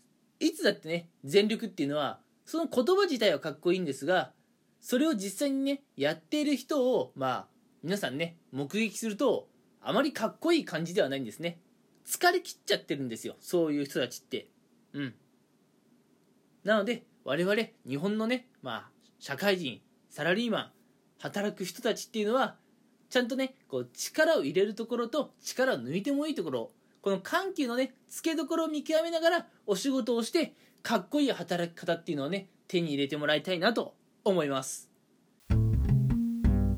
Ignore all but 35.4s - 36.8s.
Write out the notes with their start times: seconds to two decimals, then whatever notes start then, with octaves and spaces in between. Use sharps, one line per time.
35.50 D1 A2
35.73 C2
35.85 C3 G#3
36.10 A#3
36.44 B1 G2